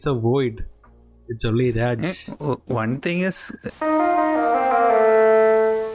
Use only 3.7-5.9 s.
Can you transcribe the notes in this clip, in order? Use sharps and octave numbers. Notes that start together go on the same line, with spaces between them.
D#4
F4
D#4
A#3
C4
A#3
A3